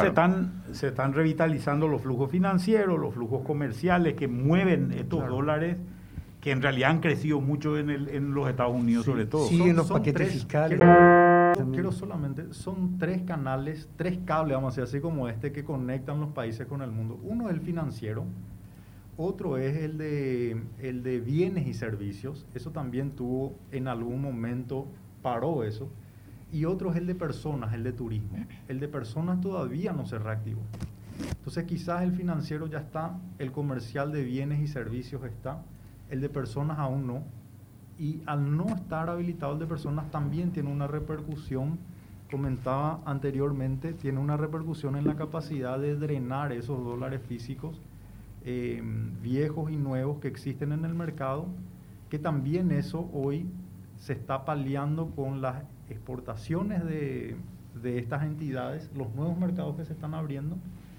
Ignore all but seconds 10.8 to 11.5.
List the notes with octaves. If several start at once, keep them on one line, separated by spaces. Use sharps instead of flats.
F3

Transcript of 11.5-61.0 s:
quiero, quiero, solamente, son tres canales, tres cables, vamos a decir, así como este, que conectan los países con el mundo. Uno es el financiero, otro es el de, el de bienes y servicios, eso también tuvo en algún momento, paró eso. Y otro es el de personas, el de turismo. El de personas todavía no se reactivó. Entonces quizás el financiero ya está, el comercial de bienes y servicios está, el de personas aún no. Y al no estar habilitado el de personas también tiene una repercusión, comentaba anteriormente, tiene una repercusión en la capacidad de drenar esos dólares físicos eh, viejos y nuevos que existen en el mercado, que también eso hoy se está paliando con las exportaciones de, de estas entidades, los nuevos mercados que se están abriendo.